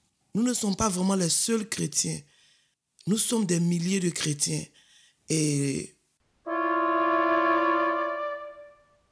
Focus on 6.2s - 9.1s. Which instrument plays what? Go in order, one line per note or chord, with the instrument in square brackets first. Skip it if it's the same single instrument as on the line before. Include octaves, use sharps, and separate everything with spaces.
[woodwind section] E4 F4 C#5 [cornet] D5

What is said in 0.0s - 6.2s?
nous ne sommes pas vraiment les seuls chrétiens. Nous sommes des milliers de chrétiens. Et